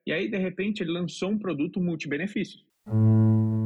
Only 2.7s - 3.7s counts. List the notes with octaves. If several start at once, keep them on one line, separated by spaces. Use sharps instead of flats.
A2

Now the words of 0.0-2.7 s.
E aí, de repente, ele lançou um produto multibenefícios.